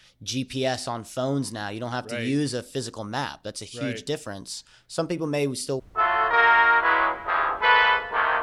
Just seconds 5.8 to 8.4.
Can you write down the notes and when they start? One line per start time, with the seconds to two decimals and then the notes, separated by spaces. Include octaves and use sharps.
5.96 A2 A3 F4 F#4 A4
6.31 A#3 D#4 F#4 A#4
6.82 C#2 F#3 G#3 E4 B4
7.25 G#1 E2 G2 F3 E4 G#4
7.62 A#1 G#3 A#3 A4 B4
8.12 D2 C3 D#3 A3 A#3